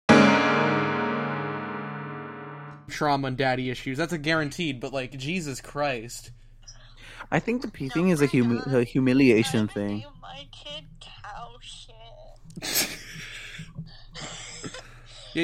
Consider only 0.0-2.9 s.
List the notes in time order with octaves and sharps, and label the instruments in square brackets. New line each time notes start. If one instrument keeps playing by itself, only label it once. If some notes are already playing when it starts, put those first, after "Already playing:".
[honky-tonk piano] G#2 D3 G#3 A#3 C#4 D#4